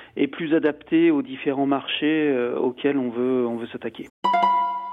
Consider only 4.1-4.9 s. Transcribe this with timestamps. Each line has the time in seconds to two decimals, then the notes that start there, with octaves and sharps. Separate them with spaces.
4.24 B5
4.33 F5
4.42 B5